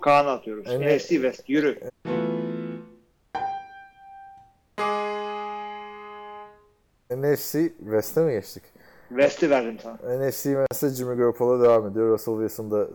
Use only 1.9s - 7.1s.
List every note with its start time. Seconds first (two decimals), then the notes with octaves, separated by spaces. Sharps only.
2.05 E3 F#3 A3 B3 F4 B4
3.35 G5
4.78 G#3 G#4 D6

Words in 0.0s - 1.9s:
Kaan'a atıyoruz. NFC West yürü.